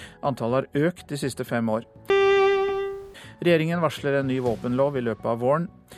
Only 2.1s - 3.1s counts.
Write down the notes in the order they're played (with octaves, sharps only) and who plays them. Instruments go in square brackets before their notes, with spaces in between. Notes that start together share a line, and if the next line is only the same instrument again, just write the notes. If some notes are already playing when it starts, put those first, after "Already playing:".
Already playing: [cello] G4